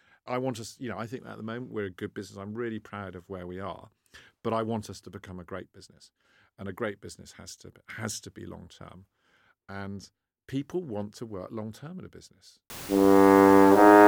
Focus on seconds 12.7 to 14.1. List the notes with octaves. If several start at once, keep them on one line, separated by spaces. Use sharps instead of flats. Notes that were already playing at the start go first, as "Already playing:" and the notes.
G2
G#2